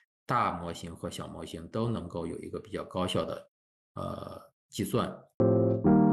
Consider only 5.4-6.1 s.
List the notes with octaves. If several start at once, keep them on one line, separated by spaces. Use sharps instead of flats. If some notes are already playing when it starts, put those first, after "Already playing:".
Already playing: A2 F3 A3 C4 G4
D#3 G3 A#3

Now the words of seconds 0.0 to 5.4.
大模型和小模型都能够有一个比较高效的呃计算。